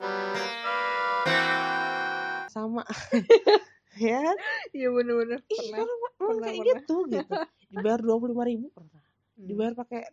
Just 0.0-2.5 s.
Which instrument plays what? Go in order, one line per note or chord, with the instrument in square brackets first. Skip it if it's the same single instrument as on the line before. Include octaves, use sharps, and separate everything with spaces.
[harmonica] F#3 G3 B3
[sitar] A#3
[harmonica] B4 D5 F5
[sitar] E3 A#3 C4 [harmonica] F#4 G5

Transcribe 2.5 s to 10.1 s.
sama ya kan Iya benar-benar ih pernah. emang pernah, kayak pernah. gitu gitu dibayar dua puluh lima ribu pernah. Dibayar pakai